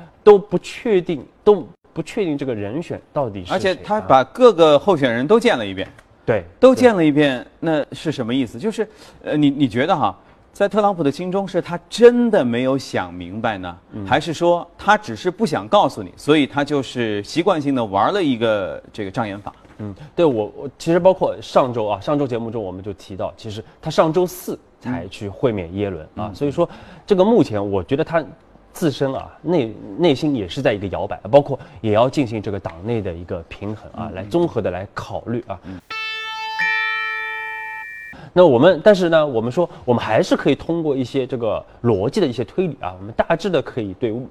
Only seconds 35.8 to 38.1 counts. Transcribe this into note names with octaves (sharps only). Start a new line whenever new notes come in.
A4
A6 A#6 D7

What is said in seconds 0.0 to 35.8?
都不确定，都不确定这个人选到底是。而且他把各个候选人都见了一遍，对，都见了一遍，那是什么意思？就是，呃，你你觉得哈，在特朗普的心中，是他真的没有想明白呢，还是说他只是不想告诉你，所以他就是习惯性的玩了一个这个障眼法？嗯，对我我其实包括上周啊，上周节目中我们就提到，其实他上周四。才去会面耶伦啊，所以说这个目前我觉得他自身啊内内心也是在一个摇摆，包括也要进行这个党内的一个平衡啊，来综合的来考虑啊。